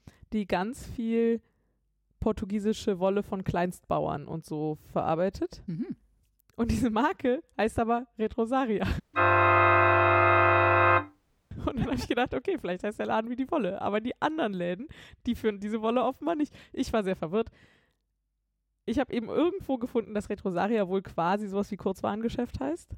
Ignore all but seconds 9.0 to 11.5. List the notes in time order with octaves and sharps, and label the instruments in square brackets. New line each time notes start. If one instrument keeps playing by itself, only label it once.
[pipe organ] G2 F4 C5 E5 D#6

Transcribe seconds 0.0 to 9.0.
die ganz viel portugiesische Wolle von Kleinstbauern und so verarbeitet. Mhm. Und diese Marke heißt aber Retrosaria.